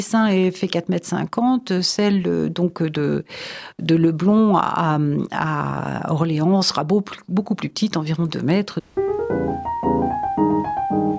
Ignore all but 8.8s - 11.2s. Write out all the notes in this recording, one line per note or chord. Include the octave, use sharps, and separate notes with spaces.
G4
G#4
A#4
E2 C#3 G3 B3 B4
G5
A#5
E2 C#3 G3 B3 A#5
G5
G#5
G5
G2 D#3 G#3 D#4 A#5
A#5
G#5
G5
G2 D#3 G#3 D#4